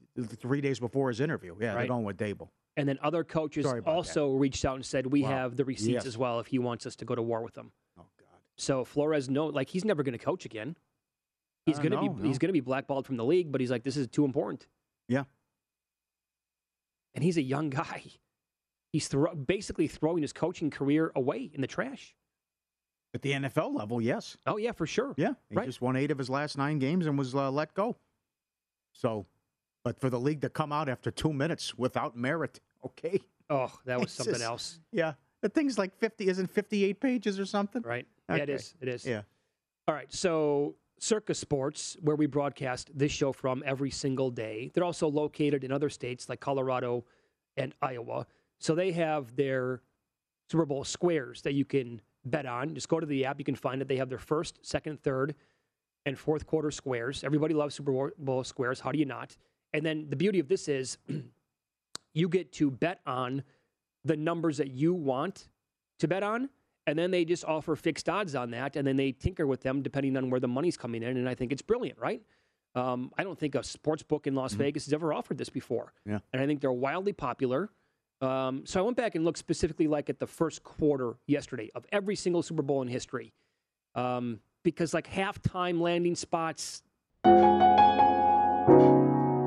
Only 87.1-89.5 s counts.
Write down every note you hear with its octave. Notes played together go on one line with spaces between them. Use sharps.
F2 F3 G#3 F#5
G#5
F#5
G#5
G#5
C#3 F#3 B3 D#4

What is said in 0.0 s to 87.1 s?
three days before his interview. Yeah, they're Right. going with Daboll. And then other coaches also reached out and said, we Wow. have the receipts Yes. as well if he wants us to go to war with them. Oh God. So Flores, no, like he's never going to coach again. He's Uh, going to no, be no. he's to be blackballed from the league, but he's like, this is too important. Yeah. And he's a young guy. He's thro- basically throwing his coaching career away in the trash. At the NFL level, yes. Oh yeah, for sure. Yeah, he Right. just won eight of his last nine games and was uh, let go. So, but for the league to come out after two minutes without merit, okay. Oh, that was It's something just- else. Yeah, the thing's like fifty, isn't fifty-eight pages or something? Right. Yeah, it Okay. is. It is. Yeah. All right. So, Circa Sports, where we broadcast this show from every single day, they're also located in other states like Colorado and Iowa. So they have their Super Bowl squares that you can bet on. Just go to the app. You can find it. They have their first, second, third, and fourth quarter squares. Everybody loves Super Bowl squares. How do you not? And then the beauty of this is you get to bet on the numbers that you want to bet on. And then they just offer fixed odds on that, and then they tinker with them depending on where the money's coming in. And I think it's brilliant, right? Um, I don't think a sports book in Las Vegas has ever offered this before. Yeah. And I think they're wildly popular. Um, so I went back and looked specifically like at the first quarter yesterday of every single Super Bowl in history. Um, because like halftime landing spots,